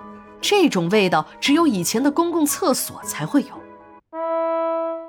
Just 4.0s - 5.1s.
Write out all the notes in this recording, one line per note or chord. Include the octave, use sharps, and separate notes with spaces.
E4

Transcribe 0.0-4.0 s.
这种味道只有以前的公共厕所才会有。